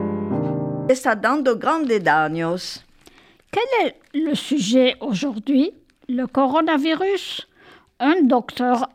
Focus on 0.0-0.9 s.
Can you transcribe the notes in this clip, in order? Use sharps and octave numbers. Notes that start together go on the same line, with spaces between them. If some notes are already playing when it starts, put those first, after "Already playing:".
Already playing: G2 F3 G#3
C3 D#3 A#3 D4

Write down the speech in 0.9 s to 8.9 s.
está dando grandes daños. Quel est le sujet aujourd'hui? Le coronavirus? Un docteur